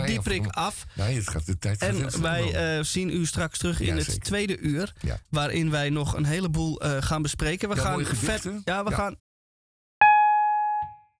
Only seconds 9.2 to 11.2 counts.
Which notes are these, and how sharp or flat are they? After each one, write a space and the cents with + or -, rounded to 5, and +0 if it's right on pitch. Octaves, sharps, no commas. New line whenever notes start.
G#5 +20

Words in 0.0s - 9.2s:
Dieprik af. Nee, het gaat de tijd En wij zien u straks terug in het zeker. tweede uur. Ja. Waarin wij nog een heleboel gaan bespreken. We Ja, gaan vet. Ja, we gaan.